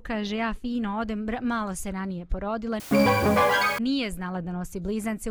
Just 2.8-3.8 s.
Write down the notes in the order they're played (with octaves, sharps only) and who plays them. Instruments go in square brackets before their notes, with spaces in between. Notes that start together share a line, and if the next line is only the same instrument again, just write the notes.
[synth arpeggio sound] C#3 G#3 C#5 D7
G#2 B4 C#5 G5 D7
F2 C#3 G#3
B4 D5 F#5 G#5 C6 D6
B5 F6 G6 G#6
D#6 C#7